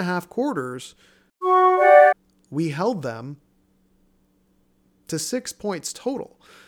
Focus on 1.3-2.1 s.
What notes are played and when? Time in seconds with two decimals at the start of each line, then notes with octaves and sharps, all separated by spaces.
1.42 F#4 C#6
1.78 G4 D5 F#5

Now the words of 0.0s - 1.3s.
half quarters.